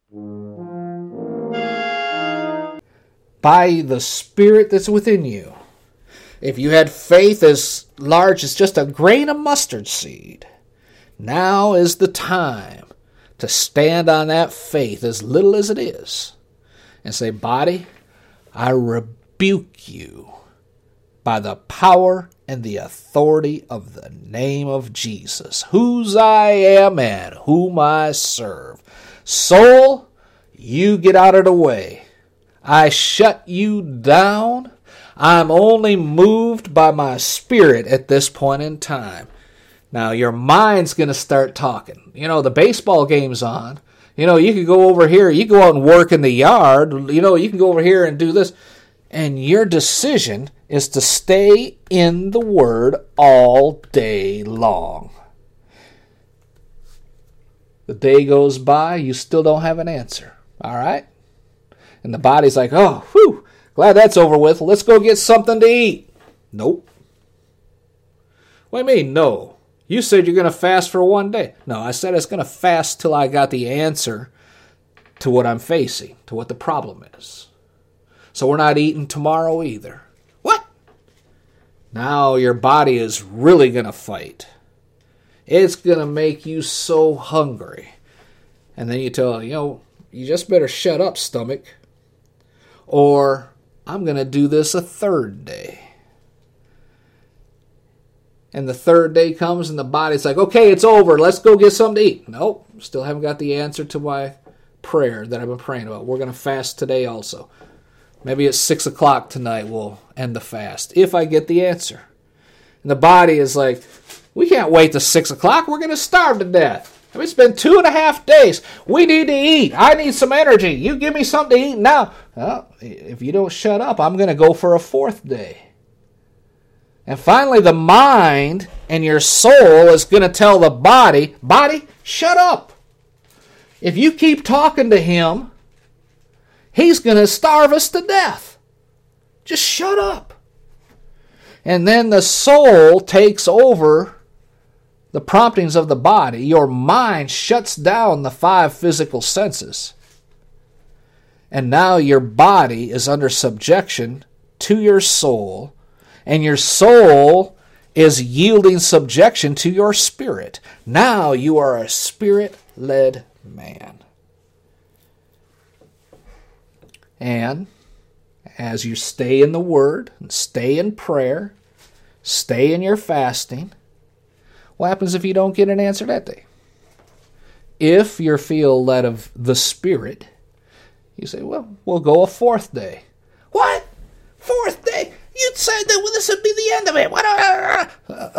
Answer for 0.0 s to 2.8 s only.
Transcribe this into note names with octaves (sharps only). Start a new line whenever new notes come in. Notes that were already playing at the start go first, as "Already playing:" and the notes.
G#2
F3
A1 A#3
G#4 F5
E3 D#4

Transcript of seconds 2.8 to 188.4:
by the Spirit that's within you, if you had faith as large as just a grain of mustard seed, now is the time to stand on that faith, as little as it is, and say, Body, I rebuke you by the power and the authority of the name of Jesus, whose I am and whom I serve. Soul, you get out of the way. I shut you down. I'm only moved by my spirit at this point in time. Now your mind's going to start talking. You know, the baseball game's on. You know, you can go over here, you go out and work in the yard. You know, you can go over here and do this. And your decision is to stay in the Word all day long. The day goes by, you still don't have an answer. All right? And the body's like, oh, whew, glad that's over with. Let's go get something to eat. Nope. What do you mean, no? You said you're going to fast for one day. No, I said I was going to fast till I got the answer to what I'm facing, to what the problem is. So we're not eating tomorrow either. What? Now your body is really going to fight. It's going to make you so hungry. And then you tell, you know, you just better shut up, stomach. Or I'm going to do this a third day and the third day comes and the body's like, okay, it's over. Let's go get something to eat. Nope, still haven't got the answer to my prayer that I've been praying about. We're going to fast today also. Maybe at 6 o'clock tonight we'll end the fast if I get the answer. And the body is like, we can't wait to 6 o'clock. We're going to starve to death. I mean, it's been two and a half days. We need to eat. I need some energy. You give me something to eat now. Well, if you don't shut up, I'm going to go for a fourth day. And finally, the mind and your soul is going to tell the body, body, shut up. If you keep talking to him, he's going to starve us to death. Just shut up. And then the soul takes over the promptings of the body. Your mind shuts down the five physical senses. And now your body is under subjection to your soul and your soul is yielding subjection to your spirit. Now you are a spirit led man. And as you stay in the Word, and stay in prayer, stay in your fasting, what happens if you don't get an answer that day? If you feel led of the Spirit, you say, well, we'll go a fourth day. What? Fourth day? You said that this would be the end of it. What? Uh, uh,